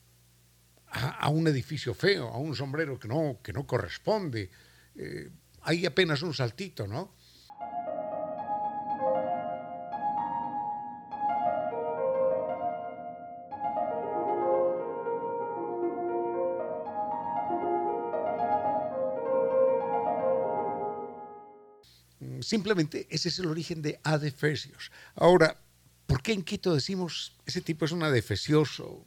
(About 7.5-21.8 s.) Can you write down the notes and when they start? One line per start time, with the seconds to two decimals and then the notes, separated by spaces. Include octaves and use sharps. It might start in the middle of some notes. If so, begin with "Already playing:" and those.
Already playing: G#5
7.61 F5
7.87 D#5
8.12 D#5
8.38 G#5
8.64 G#5
8.90 G#5
8.98 C5
9.07 D#5
9.15 F5
9.92 G#5
10.17 A#5
10.43 G#5
11.11 G#5
11.29 F5
11.46 D#5
11.71 A#4
11.97 C5
12.14 C5
12.31 D#5
12.49 F5
13.51 G#5
13.64 F5
13.76 D#5
13.90 A#4
14.02 G#4
14.15 F4
14.28 G#4
14.41 C5
14.53 C5
14.80 A#4
15.05 A#4
15.22 A#4
15.40 G#4
15.56 F4
15.82 F4
16.08 A#4
16.34 C5
16.59 D#5
16.86 G#5
17.11 A#5
17.23 G#5
17.36 F5
17.50 F4
17.62 G#4
17.88 A#4
18.13 D#5
18.26 F5
18.39 G#5
18.52 G#5
18.65 D#5
18.91 C5
19.16 A#4
19.25 C5
19.33 A#4
19.50 C5
19.67 A#4
19.80 G#5
19.93 F5
20.06 D#5
20.19 C5
20.32 A#4
20.44 G#4
20.57 G#4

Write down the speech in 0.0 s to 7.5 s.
a, un edificio feo, a un sombrero que no, que no corresponde, eh, hay apenas un saltito, ¿no?